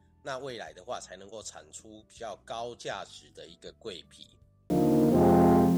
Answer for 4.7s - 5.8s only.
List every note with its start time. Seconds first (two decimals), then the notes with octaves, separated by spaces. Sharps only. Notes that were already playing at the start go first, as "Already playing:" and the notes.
Already playing: D#2 D3 F3 A#3 D#4
5.09 F2 C3 F3 G#3 C4